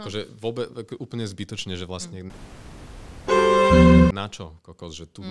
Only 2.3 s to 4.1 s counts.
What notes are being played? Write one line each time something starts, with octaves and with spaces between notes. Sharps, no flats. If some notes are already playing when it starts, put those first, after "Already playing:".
G3 F#4 A4 C5
D#2 F3 B3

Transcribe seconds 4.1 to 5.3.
na čo, kokos, že tu mm.